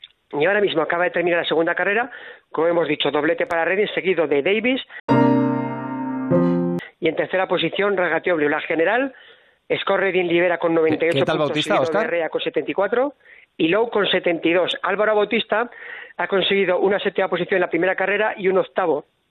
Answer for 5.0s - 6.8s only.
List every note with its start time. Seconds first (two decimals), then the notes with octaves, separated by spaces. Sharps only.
5.08 C3 A#3 D4 A#5
6.31 F3 C4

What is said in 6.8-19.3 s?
y en tercera posición Ragatiobli. La general Scorredin lidera con 98 ¿Qué tal puntos, Bautista, Rea con 74 y Lowe con 72. Álvaro Bautista ha conseguido una séptima posición en la primera carrera y un octavo.